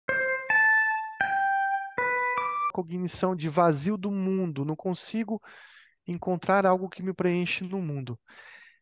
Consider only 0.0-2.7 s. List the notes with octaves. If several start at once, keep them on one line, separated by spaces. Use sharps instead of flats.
C5
A5
G5
B4
D6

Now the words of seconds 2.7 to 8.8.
cognição de vazio do mundo. Não consigo encontrar algo que me preenche no mundo.